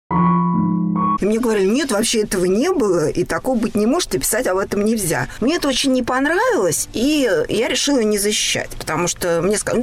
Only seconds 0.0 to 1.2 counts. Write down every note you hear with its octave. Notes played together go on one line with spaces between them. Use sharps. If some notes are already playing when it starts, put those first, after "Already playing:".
F3 B5 C#6
G#2
B5 C#6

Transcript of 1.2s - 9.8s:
И мне говорили, нет, вообще это этого не было, и такого быть не может, и писать об этом нельзя. Мне это очень не понравилось, и я решила не защищать, потому что мне сказали, ну,